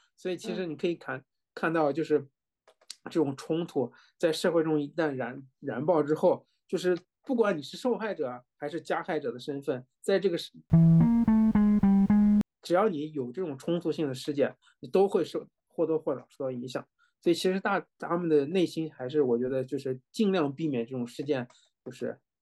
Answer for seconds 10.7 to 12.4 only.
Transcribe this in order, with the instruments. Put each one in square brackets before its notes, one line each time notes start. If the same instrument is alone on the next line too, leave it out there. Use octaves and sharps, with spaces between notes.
[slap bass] E3
A#3
A3
G#3
G3
G#3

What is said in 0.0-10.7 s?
所以其实你可以看看到，就是这种冲突在社会中一旦燃燃爆之后，就是。不管你是受害者还是加害者的身份，在这个事，